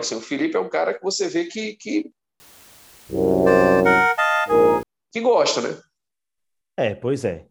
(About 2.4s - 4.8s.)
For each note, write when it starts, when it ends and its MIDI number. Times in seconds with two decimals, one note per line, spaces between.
3.11 3.98 36
3.11 3.98 42
3.46 3.80 72
3.46 3.80 74
3.85 4.11 70
3.85 4.11 78
4.18 4.44 75
4.18 4.44 77
4.18 4.44 81
4.49 4.77 34
4.49 4.77 44
4.49 4.78 68
4.49 4.77 70